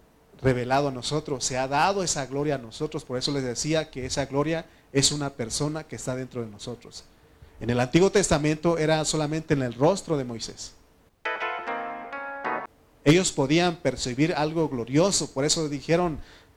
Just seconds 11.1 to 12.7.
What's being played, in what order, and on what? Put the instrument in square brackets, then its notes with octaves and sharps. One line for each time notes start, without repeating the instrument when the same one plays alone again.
[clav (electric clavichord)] E4 A4 B4 D#5
F4 A4 B4 E5 F#5
D#3 A#3 C4
C#4
D#2 B2 A3 B3 D#4